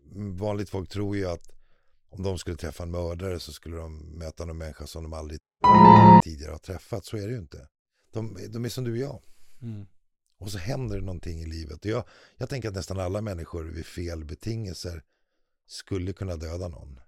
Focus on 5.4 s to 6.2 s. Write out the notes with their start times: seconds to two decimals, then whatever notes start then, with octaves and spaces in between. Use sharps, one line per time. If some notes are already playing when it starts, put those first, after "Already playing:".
5.64 A2 F3 G#3 B5
5.74 A#5
5.85 A5
5.96 A#5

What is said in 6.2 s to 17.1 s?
tidigare har träffat. Så är det ju inte. De, de är som du och jag. Mm. Och så händer det någonting i livet. Jag, jag tänker att nästan alla människor vid fel betingelser skulle kunna döda någon.